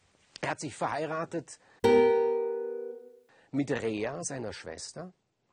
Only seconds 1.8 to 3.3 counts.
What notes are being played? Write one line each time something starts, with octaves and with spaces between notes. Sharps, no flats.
B3 G4 A#4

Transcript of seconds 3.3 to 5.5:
mit Rhea, seiner Schwester.